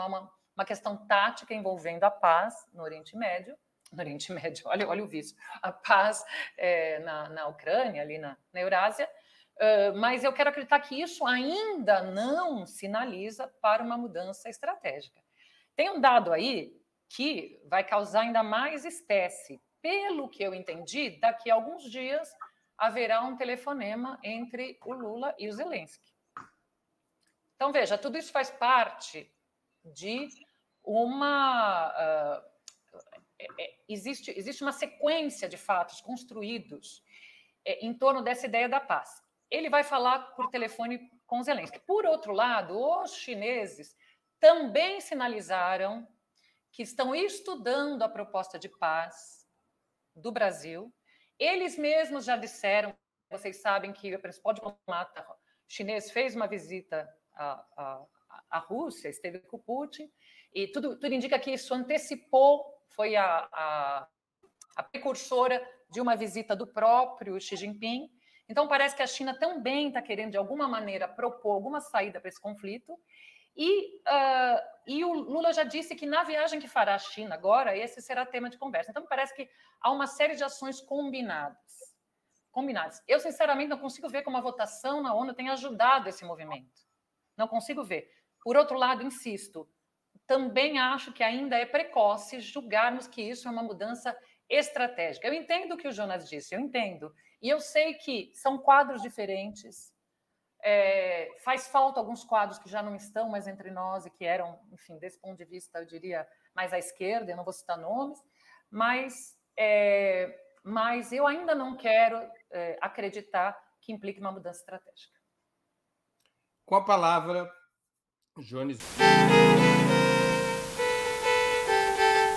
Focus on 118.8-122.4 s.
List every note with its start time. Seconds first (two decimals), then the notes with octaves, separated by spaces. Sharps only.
118.99 C#3 E3 G3 B3 G4 A4
119.29 G#4 A#4
119.59 A4 B4
119.88 A#4 C5
120.78 A4 B4
121.23 A4 B4
121.67 G4 A4
121.97 G4 A4